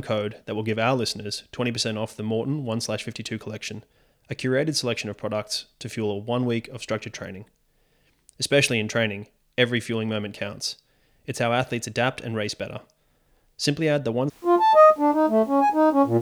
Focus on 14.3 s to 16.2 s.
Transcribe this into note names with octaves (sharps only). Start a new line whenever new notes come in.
F4
A5
D#5
D4
D#4
A3
C#4
G#5
D#4
C#4
A#2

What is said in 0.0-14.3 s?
code that will give our listeners 20% off the Maurten 1 52 collection, a curated selection of products to fuel a one week of structured training. Especially in training, every fueling moment counts. It's how athletes adapt and race better. Simply add the 1